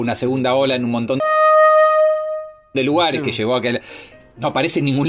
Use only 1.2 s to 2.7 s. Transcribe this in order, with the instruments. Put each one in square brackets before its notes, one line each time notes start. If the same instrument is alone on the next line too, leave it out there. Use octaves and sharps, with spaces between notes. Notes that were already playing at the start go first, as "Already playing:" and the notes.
Already playing: [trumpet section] D#5